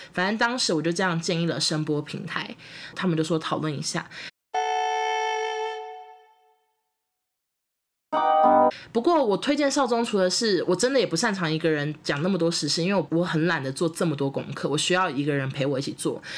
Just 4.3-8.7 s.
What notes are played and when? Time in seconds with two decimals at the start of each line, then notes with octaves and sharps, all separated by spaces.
4.55 A4 F#5
8.12 D#4 F#5 G5 D6
8.43 G2 B3